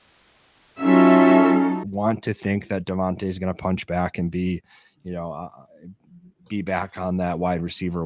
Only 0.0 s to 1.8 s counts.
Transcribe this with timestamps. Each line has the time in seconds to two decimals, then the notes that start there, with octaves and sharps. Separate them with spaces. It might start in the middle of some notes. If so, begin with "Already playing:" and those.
0.79 F#3 C#4 D#4 F4 A4 E5